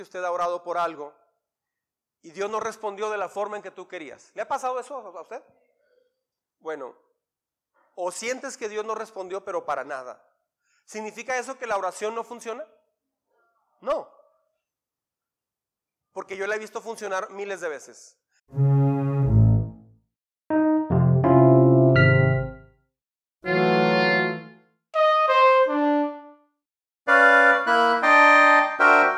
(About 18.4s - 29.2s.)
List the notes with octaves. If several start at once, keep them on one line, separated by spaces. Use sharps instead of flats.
C#3
A1
D#4
F2 C3
C3 C#4 E4 F4
G#1 F6 B6
E3 F#3 A3 F4
D#5
C5
D4
C#4 B4 D5 F5
A#3 E4 E5 F#6
D4 D#5 G5 A5 A#5 C6
D4 F#4 A#4 C5 E5 G5